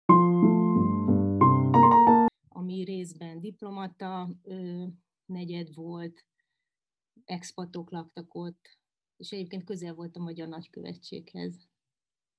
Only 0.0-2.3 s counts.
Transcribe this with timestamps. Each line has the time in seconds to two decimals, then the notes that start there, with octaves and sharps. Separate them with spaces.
0.09 F3 C6
0.43 A3
0.75 G2
1.08 G2
1.41 C3 C6
1.74 A#3 A#5
1.83 C6
1.91 A#5
2.07 A#3 A5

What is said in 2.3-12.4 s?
ami részben diplomata negyed volt, expatok laktak ott, és egyébként közel volt a magyar nagykövetséghez.